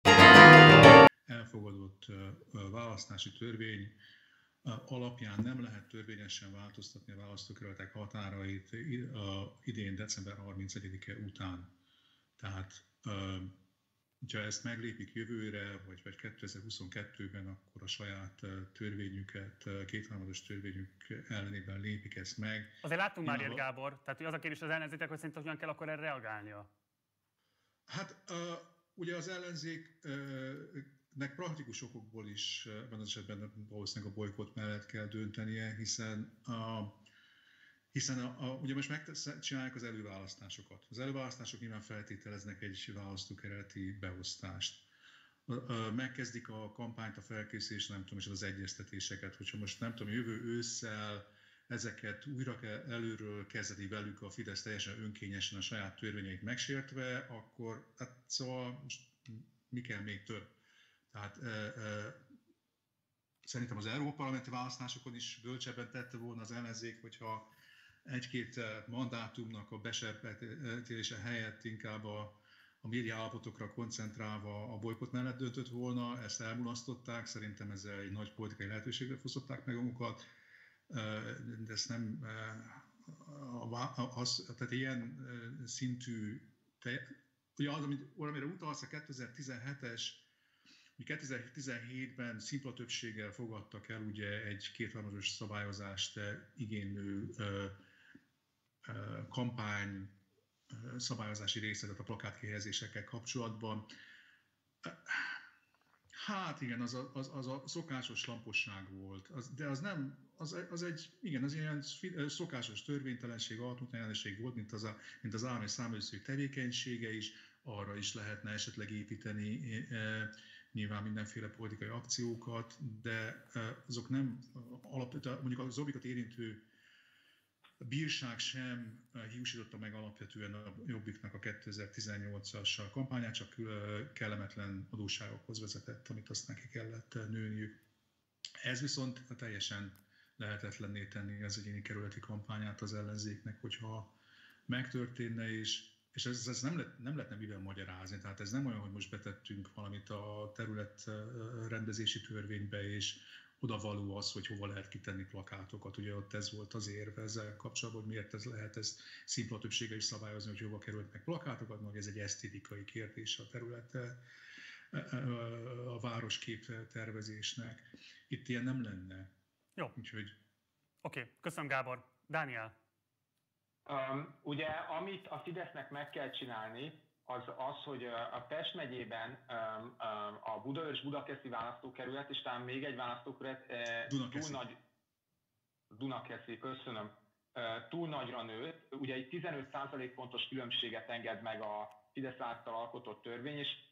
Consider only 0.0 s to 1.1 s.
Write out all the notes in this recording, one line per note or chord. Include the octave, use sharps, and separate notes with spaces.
F3 G#4 A#4 A#5
B3 E4 F4 D#5 F#5
D#3 B3 F4 G4 A#4 B4
A#4 F5
A#2 F#3 G3
C3 A#3 C#4 A4 D5 A#5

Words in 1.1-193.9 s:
elfogadott választási törvény alapján nem lehet törvényesen változtatni a választókerületek határait idén december 31-e után. Tehát hogyha ezt meglépik jövőre, vagy, vagy 2022-ben, akkor a saját törvényüket, kétharmados törvényük ellenében lépik ezt meg. Azért láttunk már ilyet, Gábor. Tehát hogy az a kérdés az ellenzékek, hogy szerintem hogyan kell akkor erre reagálnia? Hát uh, ugye az ellenzéknek praktikus okokból is ebben az esetben valószínűleg a bolykott mellett kell döntenie, hiszen a, hiszen a, a, ugye most megcsinálják az előválasztásokat. Az előválasztások nyilván feltételeznek egy választókerületi beosztást. Megkezdik a kampányt, a felkészülést, nem tudom, és az egyeztetéseket, hogyha most nem tudom, jövő ősszel ezeket újra előről kezdeni velük a Fidesz teljesen önkényesen a saját törvényeit megsértve, akkor hát szóval most mi kell még több? Tehát e, e, szerintem az Európa Parlamenti választásokon is bölcsebben tette volna az ellenzék, hogyha egy-két mandátumnak a besepítése helyett inkább a, a média állapotokra koncentrálva a bolykot mellett döntött volna, ezt elmulasztották, szerintem ezzel egy nagy politikai lehetőségre fosztották meg magukat. De ezt nem, az, tehát ilyen szintű, ugye az, amit valamire utalsz, a 2017-es, 2017-ben szimpla többséggel fogadtak el ugye egy kétharmados szabályozást igénylő kampány szabályozási részletet a plakátkihelyezésekkel kapcsolatban. Hát igen, az a, az, az a szokásos lamposság volt, az, de az nem, az, az egy, igen, az ilyen szokásos törvénytelenség, alapmutatásjelenség volt, mint az, a, mint az állami számőszők tevékenysége is, arra is lehetne esetleg építeni e, nyilván mindenféle politikai akciókat, de e, azok nem alapvetően, mondjuk az obikat érintő a bírság sem eh, hiúsította meg alapvetően a Jobbiknak a 2018-as kampányát, csak eh, kellemetlen adósságokhoz vezetett, amit azt neki kellett eh, nőniük. Ez viszont teljesen lehetetlenné tenni az egyéni kerületi kampányát az ellenzéknek, hogyha megtörténne, és, és ez, ez nem, lett, nem lehetne mivel magyarázni. Tehát ez nem olyan, hogy most betettünk valamit a terület rendezési törvénybe, és oda való az, hogy hova lehet kitenni plakátokat. Ugye ott ez volt az érve ezzel kapcsolatban, hogy miért ez lehet ez szimpla többsége is szabályozni, hogy hova kerülnek plakátokat, meg ez egy esztétikai kérdés a területe a városkép tervezésnek. Itt ilyen nem lenne. Jó. Úgyhogy... Oké, okay. köszönöm Gábor. Dániel. Um, ugye, amit a Fidesznek meg kell csinálni, az az, hogy a Pest megyében a Budaörs Budakeszi választókerület, és talán még egy választókerület túl nagy, Dunakeszi, köszönöm, túl nagyra nőtt. Ugye egy 15% pontos különbséget enged meg a Fidesz által alkotott törvény, és